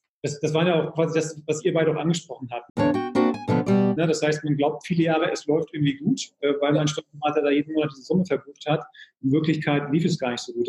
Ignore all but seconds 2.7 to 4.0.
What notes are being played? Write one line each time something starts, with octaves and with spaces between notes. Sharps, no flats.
E2 D3 D4 C#5
F#4 G5
A#3 C4 D4 F#4
G#5
B2 D3 F3 B3
B2 G3 D5